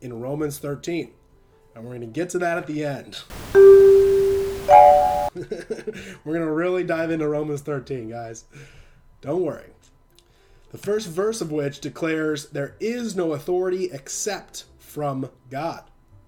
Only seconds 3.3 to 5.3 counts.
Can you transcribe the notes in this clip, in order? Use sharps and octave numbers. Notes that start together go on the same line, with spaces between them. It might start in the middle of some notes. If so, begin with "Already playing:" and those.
G4
D5 F#5 G#5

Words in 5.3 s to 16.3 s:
we're going to really dive into Romans 13, guys. Don't worry. The first verse of which declares there is no authority except from God.